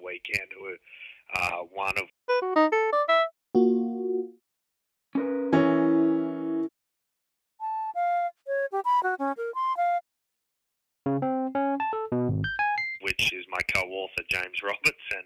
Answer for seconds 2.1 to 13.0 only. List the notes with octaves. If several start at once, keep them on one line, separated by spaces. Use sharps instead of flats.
B4
F#4
D#4
A4
D5
E5
A#3 F4 F#4
C#4 A#4 B4
E3 C#4 E4 A#4 G#5
A5
F5
C#5
G4
B5
F#4
C#4
A#4
C6
F5
C#3
C4
C#4
A5
A4
B2
G#1
G6
G#5
C7